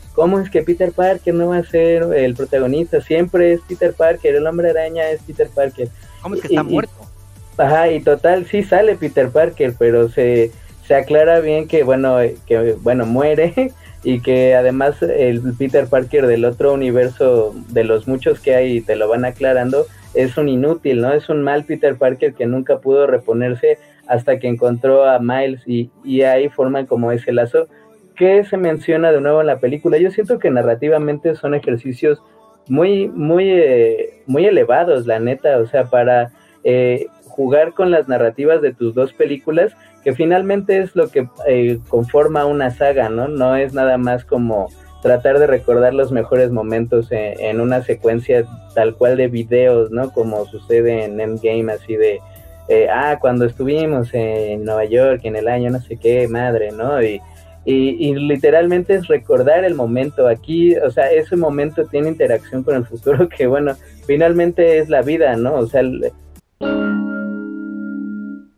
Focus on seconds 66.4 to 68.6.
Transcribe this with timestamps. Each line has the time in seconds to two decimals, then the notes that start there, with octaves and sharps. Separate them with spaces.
66.61 G#3 C#4 D#4 F6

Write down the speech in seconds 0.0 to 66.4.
¿cómo es que Peter Parker no va a ser el protagonista? Siempre es Peter Parker, el hombre araña es Peter Parker. ¿Cómo es que está muerto? ajá, y total, sí sale Peter Parker, pero se, se aclara bien que, bueno, que, bueno, muere y que además el Peter Parker del otro universo, de los muchos que hay, te lo van aclarando, es un inútil, ¿no? Es un mal Peter Parker que nunca pudo reponerse hasta que encontró a Miles y, y ahí forman como ese lazo que se menciona de nuevo en la película. Yo siento que narrativamente son ejercicios muy, muy, eh, muy elevados, la neta, o sea, para eh, jugar con las narrativas de tus dos películas que finalmente es lo que eh, conforma una saga, ¿no? No es nada más como tratar de recordar los mejores momentos en, una secuencia tal cual de videos, ¿no? Como sucede en Endgame, así de, eh, ah, cuando estuvimos en Nueva York en el año no sé qué, madre, ¿no? Y, y, literalmente es recordar el momento aquí, o sea, ese momento tiene interacción con el futuro que, bueno, finalmente es la vida, ¿no? O sea,